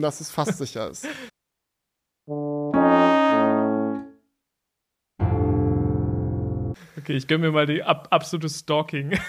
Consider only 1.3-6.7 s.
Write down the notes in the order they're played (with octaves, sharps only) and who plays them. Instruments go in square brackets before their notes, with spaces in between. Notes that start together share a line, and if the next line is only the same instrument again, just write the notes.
[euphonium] D3
[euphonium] F2 [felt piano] C#4 [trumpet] D#4
[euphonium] A2
[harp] G1 C2 F2 A2